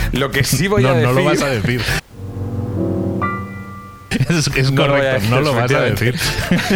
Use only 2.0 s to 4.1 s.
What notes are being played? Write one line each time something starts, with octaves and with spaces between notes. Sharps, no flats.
F#1 G2 A#2
F#3 C4 E4
D6 F6 B6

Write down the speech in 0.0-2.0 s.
Lo que sí voy a decir. No lo vas a decir.